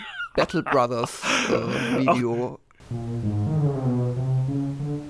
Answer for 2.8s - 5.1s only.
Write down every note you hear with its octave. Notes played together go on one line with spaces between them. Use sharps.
A#2
G#2
D#3
D3
C#3
C3
B2
C3
C#3
D3